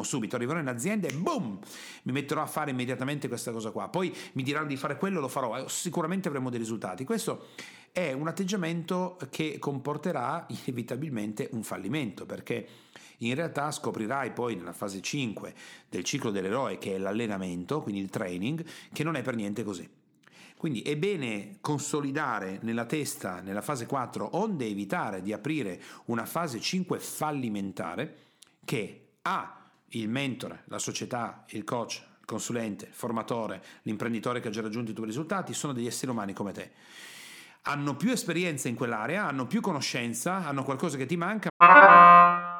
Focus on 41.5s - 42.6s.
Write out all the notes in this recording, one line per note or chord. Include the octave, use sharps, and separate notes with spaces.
F3
F#3
D4
G3
F3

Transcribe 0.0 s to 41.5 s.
subito, arriverò in azienda e boom, mi metterò a fare immediatamente questa cosa qua, poi mi diranno di fare quello, lo farò, eh, sicuramente avremo dei risultati. Questo è un atteggiamento che comporterà inevitabilmente un fallimento, perché in realtà scoprirai poi nella fase 5 del ciclo dell'eroe, che è l'allenamento, quindi il training, che non è per niente così. Quindi è bene consolidare nella testa, nella fase 4, onde evitare di aprire una fase 5 fallimentare che ha il mentore, la società, il coach, il consulente, il formatore, l'imprenditore che ha già raggiunto i tuoi risultati, sono degli esseri umani come te. Hanno più esperienza in quell'area, hanno più conoscenza, hanno qualcosa che ti manca,